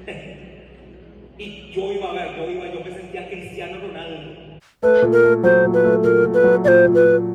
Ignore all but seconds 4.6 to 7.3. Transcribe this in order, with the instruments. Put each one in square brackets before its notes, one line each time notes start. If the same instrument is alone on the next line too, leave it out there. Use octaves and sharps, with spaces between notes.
[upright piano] A3 [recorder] B4
[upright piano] A#2
[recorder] A#4
[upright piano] A3
[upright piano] F#3 [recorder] C5
[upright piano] A#2
[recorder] B4
[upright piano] A3
[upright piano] A#2 [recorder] A#4
[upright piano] A#2
[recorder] B4
[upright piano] F#3
[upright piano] A#2 [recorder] C5 D5
[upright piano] A#2
[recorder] B4
[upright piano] A#2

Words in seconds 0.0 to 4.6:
y yo iba a ver, yo iba, yo me sentía cristiano Ronaldo.